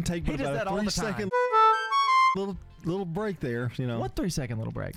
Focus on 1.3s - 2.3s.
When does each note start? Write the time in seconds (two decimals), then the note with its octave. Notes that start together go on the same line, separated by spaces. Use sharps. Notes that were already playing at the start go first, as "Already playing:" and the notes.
1.33 B4
1.52 A4
1.72 G6
1.91 C#6
2.07 C6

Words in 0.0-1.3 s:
take He about that a three second